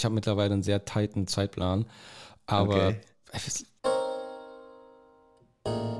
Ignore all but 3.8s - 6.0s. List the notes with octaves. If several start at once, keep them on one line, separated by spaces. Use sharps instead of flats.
C4 D#4 A#4 C5 C#5
A1 A#2 D#4 G#4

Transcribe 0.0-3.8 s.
Ich habe mittlerweile einen sehr tighten Zeitplan, aber okay